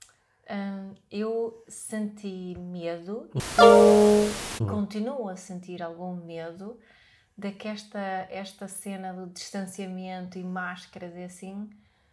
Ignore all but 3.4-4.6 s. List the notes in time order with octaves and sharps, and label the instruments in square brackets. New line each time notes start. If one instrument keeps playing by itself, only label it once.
[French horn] G#3 [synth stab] A#4 D5 F5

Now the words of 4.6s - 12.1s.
uhum. continuo a sentir algum medo de que esta, esta cena do distanciamento e máscaras e assim